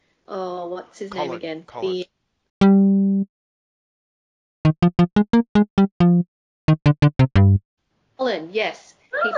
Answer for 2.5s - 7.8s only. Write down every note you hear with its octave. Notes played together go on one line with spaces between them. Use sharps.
G3
D#3
F3
F3
G#3
A#3
G#3
G3
F3
D#3
D3
D3
C3
G2